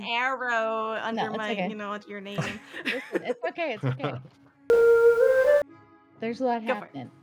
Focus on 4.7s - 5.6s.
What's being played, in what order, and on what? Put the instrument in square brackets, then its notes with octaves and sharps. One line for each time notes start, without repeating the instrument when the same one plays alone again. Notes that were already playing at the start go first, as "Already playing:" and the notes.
Already playing: [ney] A#4
C5
D5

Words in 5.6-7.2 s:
There's a lot Go happening.